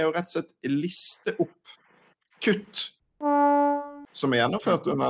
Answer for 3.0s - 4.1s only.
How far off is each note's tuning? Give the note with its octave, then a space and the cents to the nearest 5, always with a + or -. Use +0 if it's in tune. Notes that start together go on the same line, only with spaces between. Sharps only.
D4 -35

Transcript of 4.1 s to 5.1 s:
som er gjennomført under